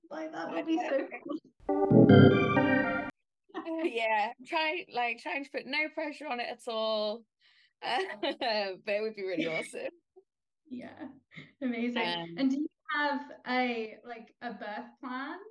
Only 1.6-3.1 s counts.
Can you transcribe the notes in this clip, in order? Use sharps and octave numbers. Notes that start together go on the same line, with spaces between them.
D4 G4
B2 E3 G#3 A3 C#4
G#2 C#3 G3 B3 F5 G6
D6
C4 D4 G5 A#5
F5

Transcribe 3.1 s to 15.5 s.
cool. yeah, try like trying to put no pressure on it at all. Uh, but it would be really awesome. Yeah, amazing. Um, and do you have a like a birth plan?